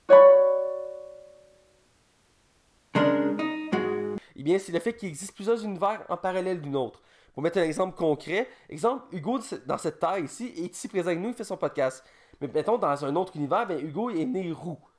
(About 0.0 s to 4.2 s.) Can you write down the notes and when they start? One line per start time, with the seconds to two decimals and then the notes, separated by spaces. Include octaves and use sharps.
0.09 F#4 C#5 D5 B5
2.95 C#3 G#3 D4 A#4
3.39 D#4
3.72 G#2 G#3 F#4